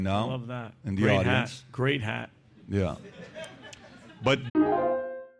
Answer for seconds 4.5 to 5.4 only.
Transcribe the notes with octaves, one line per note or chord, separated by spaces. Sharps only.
D#4
G#4
G5
F4
C5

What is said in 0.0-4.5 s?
now. Love that. In the Great audience. Hat. Great hat. Yeah. But